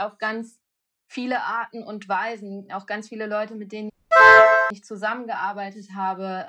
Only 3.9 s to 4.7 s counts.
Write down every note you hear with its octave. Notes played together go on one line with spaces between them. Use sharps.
A4 C5 E5